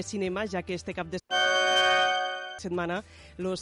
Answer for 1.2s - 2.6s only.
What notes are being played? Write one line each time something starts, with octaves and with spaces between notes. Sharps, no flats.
F#4 C#5 D#5 F#5 G6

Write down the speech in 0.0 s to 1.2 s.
cinema, ja que este cap de